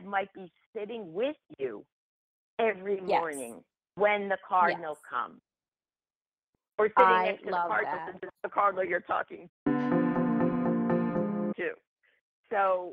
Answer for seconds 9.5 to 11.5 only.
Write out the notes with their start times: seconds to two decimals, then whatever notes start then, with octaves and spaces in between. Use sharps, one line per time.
9.66 D3 B3
9.91 F3
10.16 F3 B3
10.28 A#3
10.40 F3 B3
10.53 B3
10.65 F3 A#3
10.90 F3
11.15 F3 G#3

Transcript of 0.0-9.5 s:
might be sitting with you every Yes. morning when the cardinal Yes. comes. Or sitting I next to the cardinal the cardinal you're talking